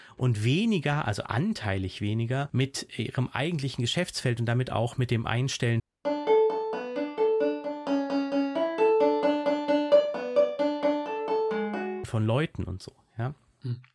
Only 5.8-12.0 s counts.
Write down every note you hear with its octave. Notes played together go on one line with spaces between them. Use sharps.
D4
A4
A4
B3
D4
A4
D4
D4
C#4
C#4
C#4
E4
A4
D4
D4
D4
D4
D5
B3
D5
D4
D4
A4
A4
G#3
F#4